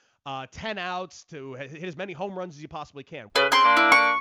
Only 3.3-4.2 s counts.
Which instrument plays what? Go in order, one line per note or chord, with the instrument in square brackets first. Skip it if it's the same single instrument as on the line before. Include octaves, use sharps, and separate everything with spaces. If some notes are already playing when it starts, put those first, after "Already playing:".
[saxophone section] C#3 [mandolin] B4
[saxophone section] C#3 C4 [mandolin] C6 F#6
[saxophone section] A#3 D4
[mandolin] E4
C#6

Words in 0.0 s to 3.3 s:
uh, 10 outs to hit as many home runs as you possibly can.